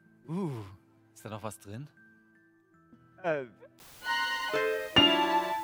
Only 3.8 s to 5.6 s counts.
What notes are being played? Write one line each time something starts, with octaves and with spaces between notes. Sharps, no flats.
A#5 C6 F#6
A4 C5 D#5
F#3 D4 E4 F4 A5 F7